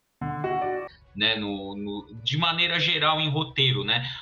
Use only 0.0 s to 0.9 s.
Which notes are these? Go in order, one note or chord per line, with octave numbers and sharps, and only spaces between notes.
D3
F#4
D5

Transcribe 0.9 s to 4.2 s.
Né, no, no, de maneira geral em roteiro, né?